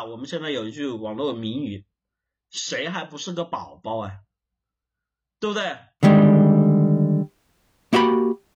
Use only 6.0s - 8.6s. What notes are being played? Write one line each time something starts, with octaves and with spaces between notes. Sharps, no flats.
D3 D#3 G3 G#3
A#3 E4 F#4 G4 B5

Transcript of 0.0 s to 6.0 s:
我们现在有一句网络名语：“谁还不是个宝宝啊？”对不对？